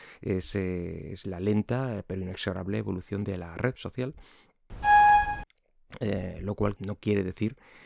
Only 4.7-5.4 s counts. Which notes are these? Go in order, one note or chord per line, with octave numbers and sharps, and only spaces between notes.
G#5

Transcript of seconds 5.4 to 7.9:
eh, lo cual no quiere decir